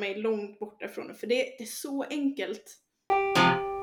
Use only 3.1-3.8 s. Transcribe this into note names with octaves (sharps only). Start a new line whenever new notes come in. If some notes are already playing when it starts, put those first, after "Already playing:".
Already playing: G4
C3 F3 G#3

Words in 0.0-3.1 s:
mig långt borta från det, för det, det är så enkelt